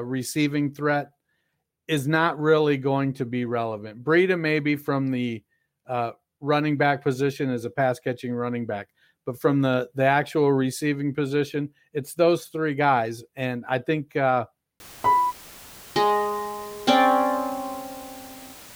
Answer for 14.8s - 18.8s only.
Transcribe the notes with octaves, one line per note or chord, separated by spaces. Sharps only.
B5
G#3 D#5
C4 C#4 C#5 D5